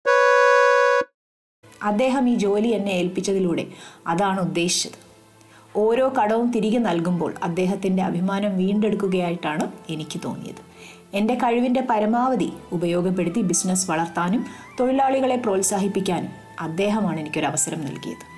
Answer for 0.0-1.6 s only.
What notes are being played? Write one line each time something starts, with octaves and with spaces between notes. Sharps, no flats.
B4 C#5